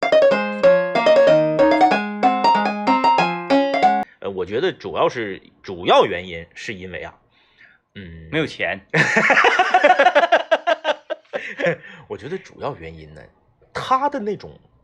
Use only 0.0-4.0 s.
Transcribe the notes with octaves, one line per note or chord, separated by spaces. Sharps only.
F5
D#5
C#5
G#3 C5
F3 C#5
A#3 F5
D#5
C#5
D#3 D#5
D#4 C#5
F5
F#5
G#3 G#5
C4 F#5
A#5
G#3
G#5
C4 A#5
A#5
F3 G#5
C#4 G#5
F5
G#3 F#5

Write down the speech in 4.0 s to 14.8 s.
呃，我觉得主要是主要原因是因为啊，嗯，没有钱。我觉得主要原因呢，他的那种，